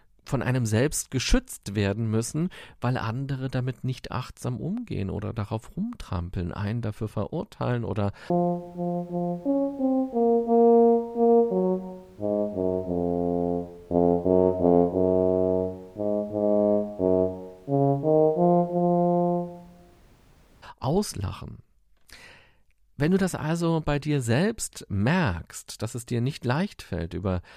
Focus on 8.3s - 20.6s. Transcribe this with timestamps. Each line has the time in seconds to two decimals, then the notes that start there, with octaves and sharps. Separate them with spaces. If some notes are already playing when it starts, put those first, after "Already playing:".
Already playing: F3
8.76 F3
9.10 F3
9.45 C#4
9.80 C4
10.14 A#3
10.48 A#3
11.16 A#3
11.51 F#3
12.20 G#2
12.54 F#2
12.87 F2
13.90 F2
14.25 F#2
14.60 F2
14.94 F#2
15.97 G#2
16.32 G#2
16.99 F#2
17.68 C#3
18.03 D#3
18.37 F3
18.72 F3